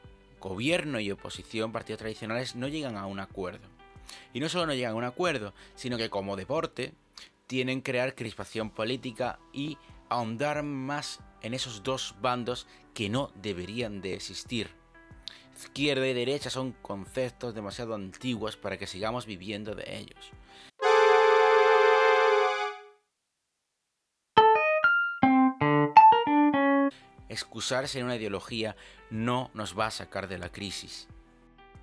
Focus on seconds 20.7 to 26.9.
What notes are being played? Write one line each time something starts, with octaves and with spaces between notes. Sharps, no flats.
G#4 A4 C5 F#5 D6
A4
D#5
F6
C4
D3
A5
A#4
D4
C#4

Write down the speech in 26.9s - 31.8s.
Excusarse en una ideología no nos va a sacar de la crisis.